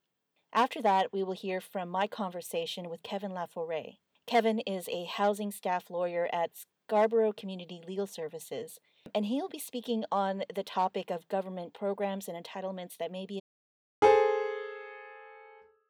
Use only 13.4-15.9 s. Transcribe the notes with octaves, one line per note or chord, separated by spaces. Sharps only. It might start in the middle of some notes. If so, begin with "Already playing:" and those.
G#4 A4 C5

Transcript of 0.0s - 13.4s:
After that, we will hear from my conversation with Kevin Laforêt. Kevin is a housing staff lawyer at Scarborough Community Legal Services, and he'll be speaking on the topic of government programs and entitlements that may be